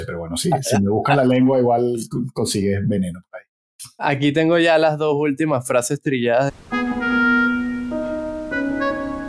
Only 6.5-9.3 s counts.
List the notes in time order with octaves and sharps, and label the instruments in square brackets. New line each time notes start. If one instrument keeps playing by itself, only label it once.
[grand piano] B3 [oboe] G#4
[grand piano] B3
[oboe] A#4
[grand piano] B3
D#4
[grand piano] C#4 [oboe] B4
[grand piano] D#4
[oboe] C#5
[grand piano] C#4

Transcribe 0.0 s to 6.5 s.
pero bueno, sí, si me buscas la lengua igual consigues veneno por ahí. Aquí tengo ya las dos últimas frases trilladas